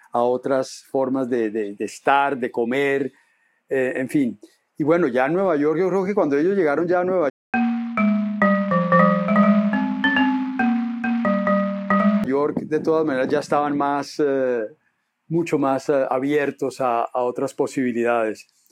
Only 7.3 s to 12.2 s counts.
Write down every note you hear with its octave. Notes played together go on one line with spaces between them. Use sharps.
A#3
G#3
G3
F3
F3
G3
G#3
G3
G#3
C4
C#4
C4
A#3
A#3
G3
G3
G3
G#3